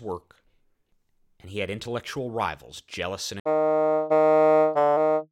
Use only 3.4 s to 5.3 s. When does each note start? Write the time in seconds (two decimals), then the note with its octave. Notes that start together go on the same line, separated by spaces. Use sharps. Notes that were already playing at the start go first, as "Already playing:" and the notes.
3.46 D#3
4.11 D#3
4.76 D3
4.97 D#3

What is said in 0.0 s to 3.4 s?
work, and he had intellectual rivals jealous and